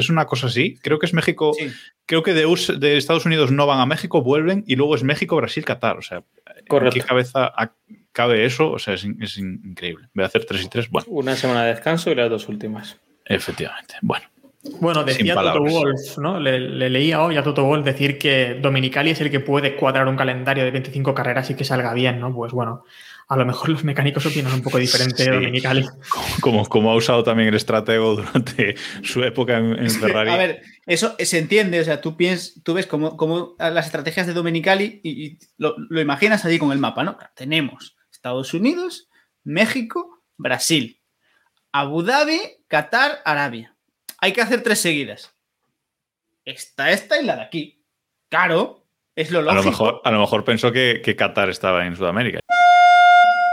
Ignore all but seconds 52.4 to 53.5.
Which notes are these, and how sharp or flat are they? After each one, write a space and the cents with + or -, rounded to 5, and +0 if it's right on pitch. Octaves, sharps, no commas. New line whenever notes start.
F5 +25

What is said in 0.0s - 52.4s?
¿Es una cosa así? Creo que es México. Sí. Creo que de, US de Estados Unidos no van a México, vuelven y luego es México, Brasil, Qatar. O sea, ¿en qué cabeza cabe eso? O sea, es, es in- increíble. Voy a hacer 3 y 3. Bueno, Una semana de descanso y las dos últimas. efectivamente. Bueno, Bueno, decía Toto. Wolf, ¿no? Le, le leía hoy a Toto Wolf decir que Dominicali es el que puede cuadrar un calendario de 25 carreras y que salga bien, ¿no? Pues bueno, a lo mejor los mecánicos opinan un poco diferente Sí. de Dominicali. como, como ha usado también el estratego durante su época en, en Ferrari. A ver, eso se entiende, o sea, tú, piens, tú ves como, como las estrategias de Domenicali y, y lo, lo imaginas allí con el mapa, ¿no? Tenemos Estados Unidos, México, Brasil, Abu Dhabi, Qatar, Arabia. Hay que hacer tres seguidas. Esta, esta y la de aquí. Claro, es lo a, lo mejor, a lo mejor pensó que, que Qatar estaba en Sudamérica,